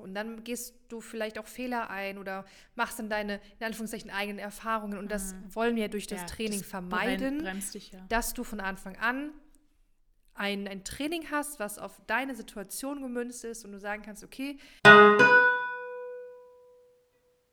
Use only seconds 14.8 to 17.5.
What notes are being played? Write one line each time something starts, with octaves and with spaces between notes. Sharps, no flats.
G#3
B4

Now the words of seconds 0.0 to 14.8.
Und dann gehst du vielleicht auch Fehler ein oder machst dann deine, in Anführungszeichen, eigenen Erfahrungen. Und das wollen wir durch das Mhm. Ja, Training das vermeiden dich, ja. dass du von Anfang an ein, ein Training hast, was auf deine Situation gemünzt ist und du sagen kannst, okay,